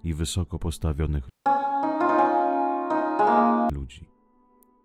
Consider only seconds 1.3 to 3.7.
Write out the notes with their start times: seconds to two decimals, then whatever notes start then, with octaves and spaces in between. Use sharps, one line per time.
1.46 C#4
1.83 D#4
2.00 F4
2.09 D#4
2.18 C#4
2.90 D#4
3.19 G#3
3.27 A#3